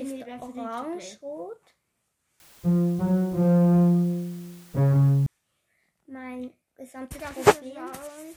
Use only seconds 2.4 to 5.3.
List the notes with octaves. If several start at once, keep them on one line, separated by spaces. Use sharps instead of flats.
F3
F#3
F3
C#3